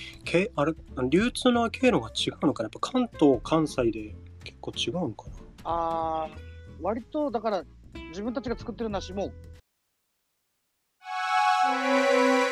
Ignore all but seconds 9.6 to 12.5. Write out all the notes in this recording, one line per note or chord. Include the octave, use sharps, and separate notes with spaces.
F#5 G#5 C#6 E6
C4 B4 C#5 B6 D7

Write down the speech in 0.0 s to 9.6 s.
けあれ流通の経路が違うのかな？やっぱ関東関西で結構違うのかな？あー割とだから自分たちが作ってる梨も